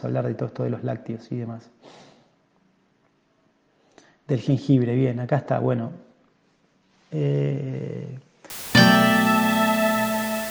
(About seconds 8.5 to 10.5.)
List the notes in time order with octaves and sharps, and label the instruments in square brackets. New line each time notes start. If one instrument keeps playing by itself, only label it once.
[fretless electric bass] B2 F#3 [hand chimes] A3 [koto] D5 G5 [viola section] E5 A5